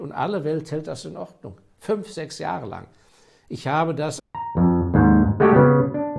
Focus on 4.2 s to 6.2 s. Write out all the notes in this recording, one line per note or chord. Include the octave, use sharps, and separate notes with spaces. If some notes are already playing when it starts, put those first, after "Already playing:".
A#5
F2
D#2 G#2
G#3 A3 F#4 G4
C#3 B3
D4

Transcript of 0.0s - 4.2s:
und alle Welt hält das in Ordnung fünf, sechs Jahre lang. Ich habe das